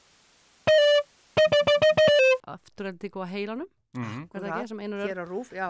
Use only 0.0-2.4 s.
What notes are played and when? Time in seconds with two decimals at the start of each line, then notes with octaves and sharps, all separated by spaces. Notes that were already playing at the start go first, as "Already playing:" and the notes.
0.68 D#5
0.78 D5
1.38 D#5
1.53 D5
1.68 D5
1.82 D#5
1.98 D#5
2.08 D5
2.19 C5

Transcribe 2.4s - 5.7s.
afturöldíku á heilanum, Mm er það ekki, sem einur Hér á rúf, já.